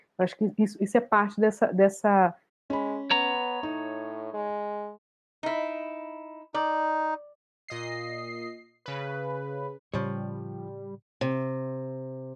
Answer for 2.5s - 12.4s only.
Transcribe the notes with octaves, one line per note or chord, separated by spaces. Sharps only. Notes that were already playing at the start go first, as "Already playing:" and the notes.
G#3 C#4 B5
B3 C#5 A#5
A2 D#4
G#3
D#4 E4
D#4 D5
A#2 D#5 C7
C#3 B4
A2 C#3 F3 G3 C#4 C#5
C3